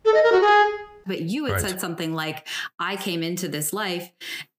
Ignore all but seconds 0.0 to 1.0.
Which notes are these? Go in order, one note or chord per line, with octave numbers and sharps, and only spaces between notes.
A4
D#5
A#4
F#4
G#4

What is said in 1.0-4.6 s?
But you had Right. said something like, I came into this life